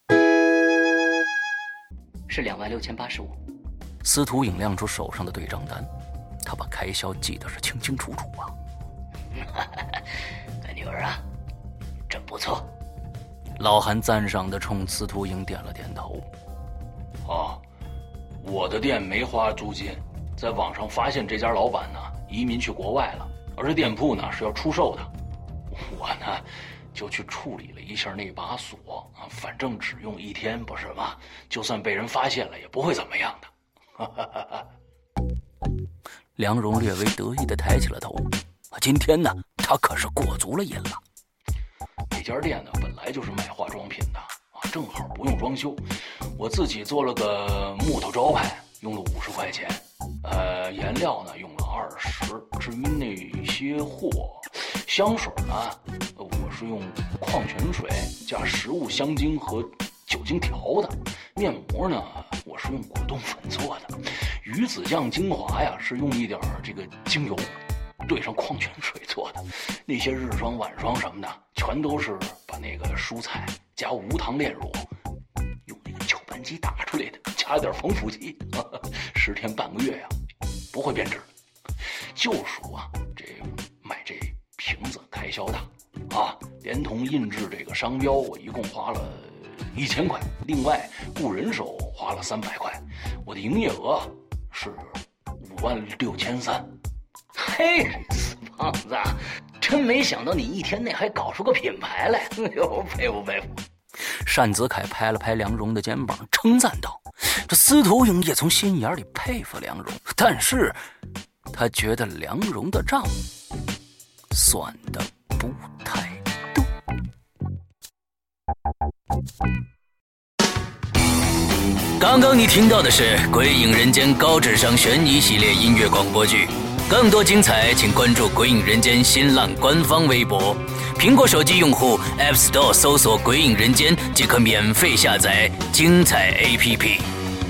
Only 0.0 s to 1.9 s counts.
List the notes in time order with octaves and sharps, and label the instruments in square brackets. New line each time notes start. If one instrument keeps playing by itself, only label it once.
[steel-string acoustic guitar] E4 G#4 B4 [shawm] G#5